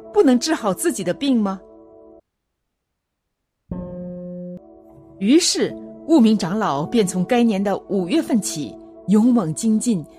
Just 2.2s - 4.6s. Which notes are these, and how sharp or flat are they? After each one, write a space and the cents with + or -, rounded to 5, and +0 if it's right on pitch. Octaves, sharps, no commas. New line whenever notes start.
F3 +35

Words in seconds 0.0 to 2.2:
不能治好自己的病吗？